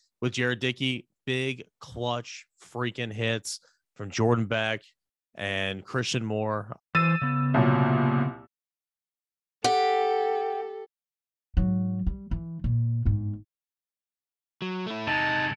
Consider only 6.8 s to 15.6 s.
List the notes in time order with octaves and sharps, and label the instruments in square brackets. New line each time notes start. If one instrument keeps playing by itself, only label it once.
[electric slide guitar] E3 C5 [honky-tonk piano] E6 A6 D#7
[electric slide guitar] C#3 B3
[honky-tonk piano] C2 A#2 F#3
[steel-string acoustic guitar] G4 [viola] A4 [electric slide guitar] F#5
[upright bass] G#2 F#3
G3
E3
A#2
G1 G#2
[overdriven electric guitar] F#3
A3 E4
[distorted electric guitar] C3 G#3 [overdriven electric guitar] D#4 [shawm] A5